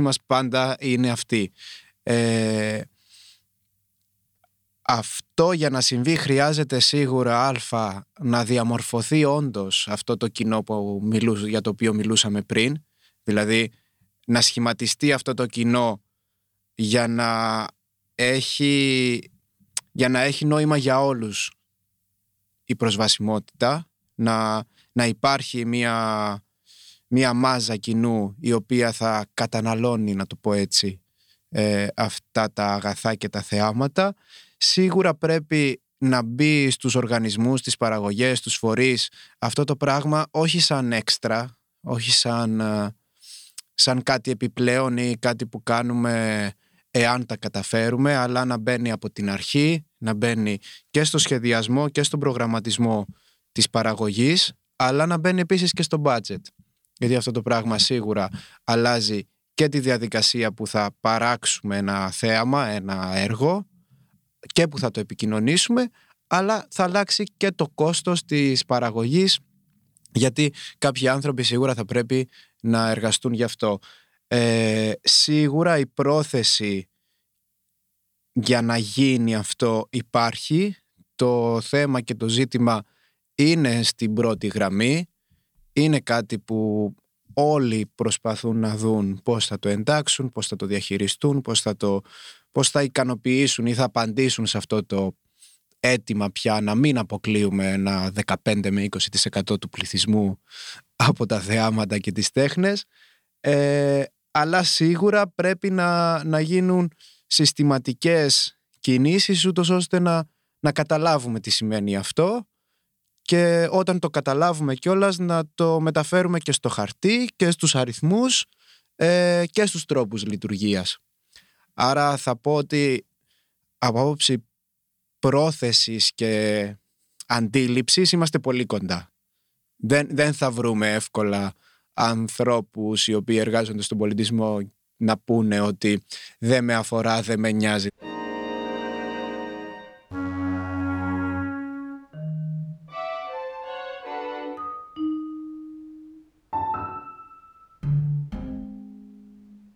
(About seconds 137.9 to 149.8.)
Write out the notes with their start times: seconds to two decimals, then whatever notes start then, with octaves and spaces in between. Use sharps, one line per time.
138.02 A#1 G#3 D#4 C5 D5 F#5 A#5
140.11 F#2 C#4
142.13 D#3
142.90 E5 F#5 D6
143.28 C5 A5
143.63 C5 C#5 F#5
144.03 D4 F#4 A4 B4 F#5
144.57 D#6
144.96 D#4
146.53 A5
146.74 E6
147.83 D3
148.32 G#3 C4